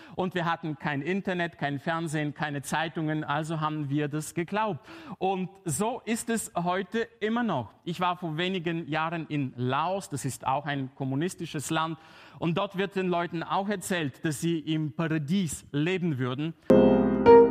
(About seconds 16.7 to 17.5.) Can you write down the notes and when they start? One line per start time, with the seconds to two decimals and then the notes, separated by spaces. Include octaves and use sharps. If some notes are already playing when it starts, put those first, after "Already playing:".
Already playing: C2 C3 F3 G#3 B3 C5
17.26 A#4